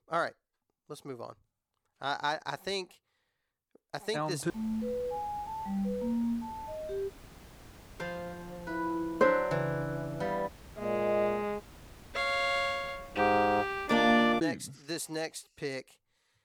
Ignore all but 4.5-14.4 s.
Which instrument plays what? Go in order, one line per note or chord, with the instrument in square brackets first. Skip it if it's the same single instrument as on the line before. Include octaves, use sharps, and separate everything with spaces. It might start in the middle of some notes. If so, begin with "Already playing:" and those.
[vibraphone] A3
B4
G#5
A5
G3
B4
A#3
A5
D#5
G4
[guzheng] F3 C5 F5
[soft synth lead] E4 [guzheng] B4
[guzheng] F#3 D4 E5 [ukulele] C5
[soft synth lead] C#3 [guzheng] E3
[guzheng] G3 B3 [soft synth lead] F5
[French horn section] A#2 D#5 [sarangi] G#3
[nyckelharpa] C#5 F5
[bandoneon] G#2 [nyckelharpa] G4
[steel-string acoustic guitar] D#2 A#3 F4 [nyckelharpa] D4 D6 [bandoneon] D5